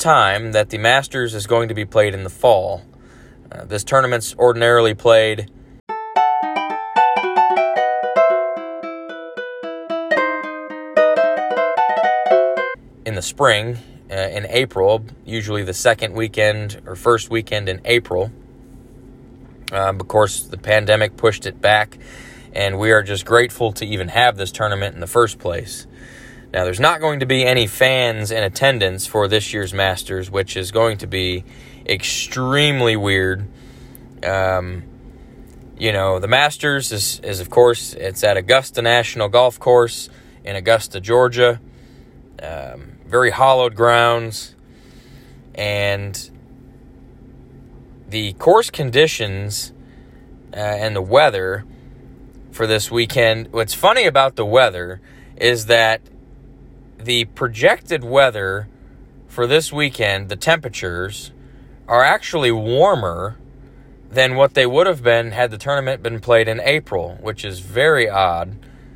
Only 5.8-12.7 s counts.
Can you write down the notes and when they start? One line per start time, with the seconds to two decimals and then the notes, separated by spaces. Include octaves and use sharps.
5.89 A4
6.16 A4 F#5 A5
6.43 D#4
6.56 G5 B5
6.70 A4
6.96 B4 F#5 A5
7.16 G5 B5
7.23 F#4
7.36 F#5 A5
7.50 F#4
7.56 E5 G5
7.76 B4 D#5 F#5
8.03 B4
8.16 C5 E5
8.30 F#4
8.57 E4
8.83 E4
9.09 B4
9.37 B4
9.63 E4
9.90 E4
10.11 D#5
10.16 D#4 C5
10.43 D#4
10.70 D#4
10.97 D#4 B4 D#5
11.16 C5 E5
11.23 D#4
11.37 D#5 F#5
11.50 B4
11.57 C5 E5
11.77 B4 F#5 A5
11.89 D#5
11.97 E5
12.03 B4 D#5 F#5
12.26 F#5
12.30 F#4 C5 E5
12.57 B4 C5